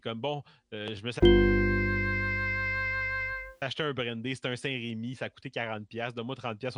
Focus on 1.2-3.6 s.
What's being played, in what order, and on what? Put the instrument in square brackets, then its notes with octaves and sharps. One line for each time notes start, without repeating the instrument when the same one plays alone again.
[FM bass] G1 [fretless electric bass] G2 B3 [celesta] F4 G7 [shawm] C5